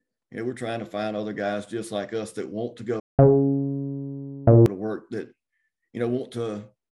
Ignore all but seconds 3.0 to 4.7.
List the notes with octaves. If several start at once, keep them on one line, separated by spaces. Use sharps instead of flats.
C#3
A#2